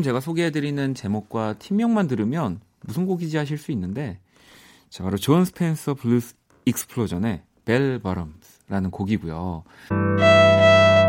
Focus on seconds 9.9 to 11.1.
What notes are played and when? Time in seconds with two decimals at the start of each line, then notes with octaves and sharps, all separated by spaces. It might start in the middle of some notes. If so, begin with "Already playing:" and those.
Already playing: G2 E3 A3
10.20 E5
10.61 E5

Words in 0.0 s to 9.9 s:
제가 소개해드리는 제목과 팀명만 들으면 무슨 곡이지 하실 수 있는데 자 바로 Jon Spencer Blues Explosion의 Bellbottoms라는 곡이고요.